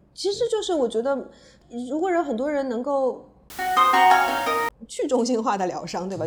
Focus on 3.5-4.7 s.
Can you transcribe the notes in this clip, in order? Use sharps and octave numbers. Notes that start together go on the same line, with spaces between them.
F#4
C5 C6 D#6
F#4 A#5 C#6
C#5 F5 G#5
D#4 F5
A#4 D#5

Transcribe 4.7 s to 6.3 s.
去中心化的疗伤，对吧？